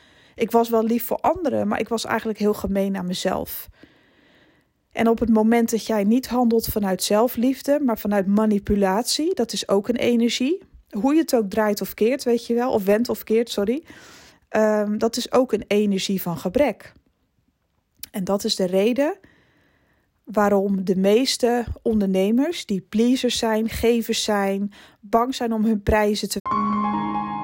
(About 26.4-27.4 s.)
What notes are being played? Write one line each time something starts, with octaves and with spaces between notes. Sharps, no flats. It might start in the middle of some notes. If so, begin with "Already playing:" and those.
C6
G#3 C#6
C6
G#5
D#3 A#5
G#5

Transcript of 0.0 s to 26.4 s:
Ik was wel lief voor anderen, maar ik was eigenlijk heel gemeen naar mezelf. En op het moment dat jij niet handelt vanuit zelfliefde, maar vanuit manipulatie, dat is ook een energie. Hoe je het ook draait of keert, weet je wel, of wendt of keert, sorry. Um, dat is ook een energie van gebrek. En dat is de reden waarom de meeste ondernemers die pleasers zijn, gevers zijn, bang zijn om hun prijzen te